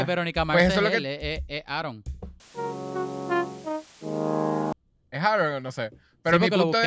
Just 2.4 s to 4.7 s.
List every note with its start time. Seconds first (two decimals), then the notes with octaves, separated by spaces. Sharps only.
2.55 C#2 C#3 F#3 A#4
2.92 F#4
3.29 F4
3.65 D#4
4.01 D#2 D#3 G#3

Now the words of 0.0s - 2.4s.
Verónica Mars Pues eso es, es lo él, es, es- es Aaron.